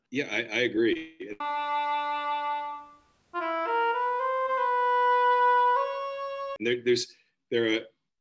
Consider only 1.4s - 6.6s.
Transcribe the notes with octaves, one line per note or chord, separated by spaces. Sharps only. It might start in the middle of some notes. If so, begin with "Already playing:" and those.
Already playing: D4
F4
E4
A#4
B4
C5
C5
B4
C#5